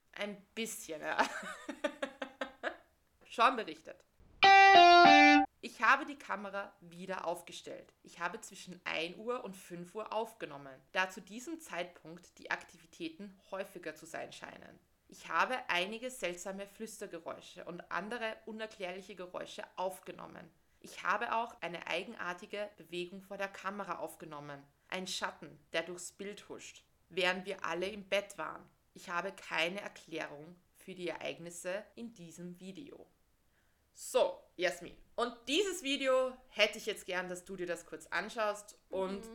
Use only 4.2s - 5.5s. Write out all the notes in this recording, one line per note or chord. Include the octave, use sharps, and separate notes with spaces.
G4 G5
F4 F5
D4 G5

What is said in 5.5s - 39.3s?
Ich habe die Kamera wieder aufgestellt. Ich habe zwischen 1 Uhr und 5 Uhr aufgenommen, da zu diesem Zeitpunkt die Aktivitäten häufiger zu sein scheinen. Ich habe einige seltsame Flüstergeräusche und andere unerklärliche Geräusche aufgenommen. Ich habe auch eine eigenartige Bewegung vor der Kamera aufgenommen. Ein Schatten, der durchs Bild huscht, während wir alle im Bett waren. Ich habe keine Erklärung für die Ereignisse in diesem Video. So, Jasmin. Und dieses Video hätte ich jetzt gern, dass du dir das kurz anschaust und mhm.